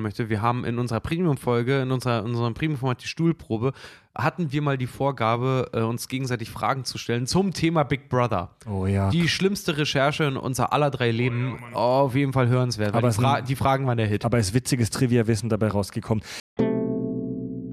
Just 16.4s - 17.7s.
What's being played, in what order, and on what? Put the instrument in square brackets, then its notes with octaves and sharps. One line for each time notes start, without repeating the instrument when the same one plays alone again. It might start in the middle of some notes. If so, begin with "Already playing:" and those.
[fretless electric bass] B1 C3 A3